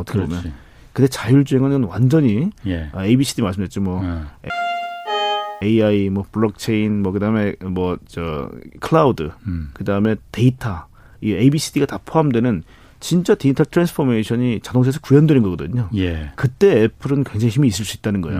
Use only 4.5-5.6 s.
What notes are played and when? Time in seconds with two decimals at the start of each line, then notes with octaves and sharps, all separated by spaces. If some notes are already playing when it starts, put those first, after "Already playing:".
Already playing: F5
5.07 G#4 D#5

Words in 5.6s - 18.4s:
AI, 뭐 블록체인, 뭐 그다음에 뭐 저 클라우드, 음. 그다음에 데이터, 이 ABCD가 다 포함되는 진짜 digital transformation이 자동차에서 구현되는 거거든요. 예. 그때 애플은 굉장히 힘이 있을 수 있다는 거예요.